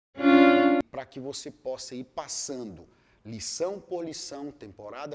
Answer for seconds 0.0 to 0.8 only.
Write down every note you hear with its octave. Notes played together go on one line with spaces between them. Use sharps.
C#4 D4 F4